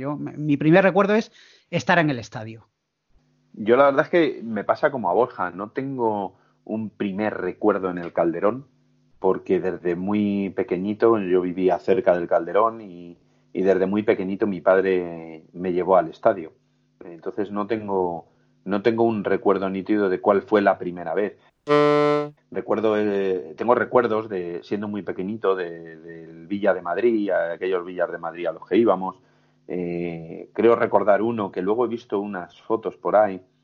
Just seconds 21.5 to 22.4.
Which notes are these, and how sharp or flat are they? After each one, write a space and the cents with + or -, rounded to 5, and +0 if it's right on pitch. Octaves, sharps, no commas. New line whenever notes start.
D3 +5